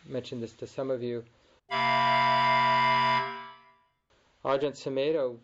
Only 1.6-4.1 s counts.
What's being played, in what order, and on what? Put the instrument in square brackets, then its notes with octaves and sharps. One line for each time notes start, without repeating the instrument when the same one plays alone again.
[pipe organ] C3 A#3 E5 F5 B5